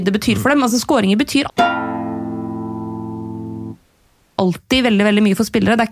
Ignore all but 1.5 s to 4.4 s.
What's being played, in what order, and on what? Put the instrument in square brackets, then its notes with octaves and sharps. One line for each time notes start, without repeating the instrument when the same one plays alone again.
[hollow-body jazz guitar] F2 A2 F5